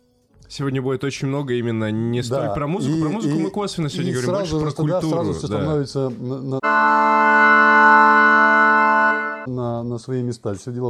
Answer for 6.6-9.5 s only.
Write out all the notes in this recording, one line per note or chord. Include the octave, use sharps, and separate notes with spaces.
A3 D4 C6 E6 F#6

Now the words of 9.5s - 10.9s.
на- на свои места. Все дело